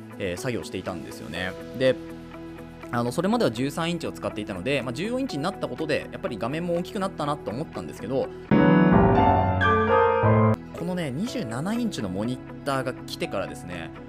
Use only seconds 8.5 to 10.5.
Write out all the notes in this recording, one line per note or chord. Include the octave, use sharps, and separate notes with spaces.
D3 E3 F#3 G#3 B3
D#1 G#1 A#2 G4 A5 A#5
F#2 F5 F#5 A5
A3 D6 G6 G#6
A#4 C5 A5 D#6
A2 A3 C5 D#5 C6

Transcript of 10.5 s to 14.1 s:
このね27インチのモニターが来てからですね